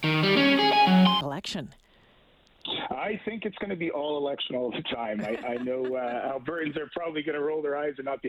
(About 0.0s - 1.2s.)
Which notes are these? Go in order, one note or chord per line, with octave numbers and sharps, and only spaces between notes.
D#3
G3
C#4
G#4
G#5
F#3
C6